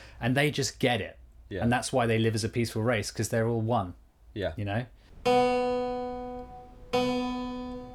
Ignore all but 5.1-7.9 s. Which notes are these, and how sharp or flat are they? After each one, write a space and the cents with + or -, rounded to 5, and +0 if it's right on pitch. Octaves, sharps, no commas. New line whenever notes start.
B3 +10
B3 +20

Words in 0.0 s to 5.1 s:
and they just get it. Yeah. And that's why they live as a peaceful race because they're all one, Yeah. you know,